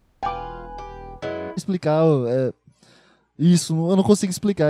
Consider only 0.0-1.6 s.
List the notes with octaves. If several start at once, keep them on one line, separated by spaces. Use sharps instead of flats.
E1 F4 B4 G5 G#5 D6
G4
F#2 F#3 G#3 B3 E4